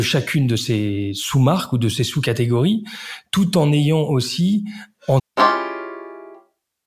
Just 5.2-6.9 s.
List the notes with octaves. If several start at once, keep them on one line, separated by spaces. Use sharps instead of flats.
G#3 C#4 E4 F4 G4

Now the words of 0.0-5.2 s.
chacune de ces sous-marques ou de ces sous-catégories, tout en ayant aussi en